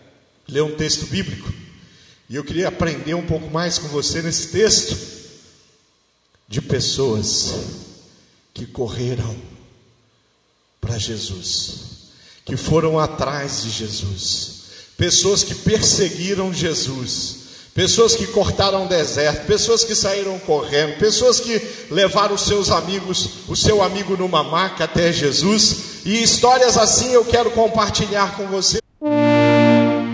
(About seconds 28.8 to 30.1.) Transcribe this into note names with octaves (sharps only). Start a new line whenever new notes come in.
A#2 A#3 D4